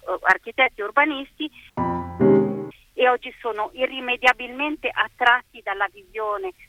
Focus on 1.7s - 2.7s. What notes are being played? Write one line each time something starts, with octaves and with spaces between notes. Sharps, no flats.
F2 B5
C3 D#3 G#3 C#4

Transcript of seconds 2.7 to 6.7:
e oggi sono irrimediabilmente attratti dalla visione,